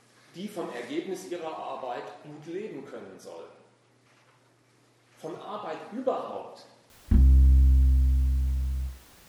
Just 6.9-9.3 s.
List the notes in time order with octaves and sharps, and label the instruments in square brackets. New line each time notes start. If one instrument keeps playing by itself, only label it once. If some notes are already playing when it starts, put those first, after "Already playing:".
[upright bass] C2 C4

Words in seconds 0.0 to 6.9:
die vom Ergebnis ihrer Arbeit gut leben können sollen. Von Arbeit überhaupt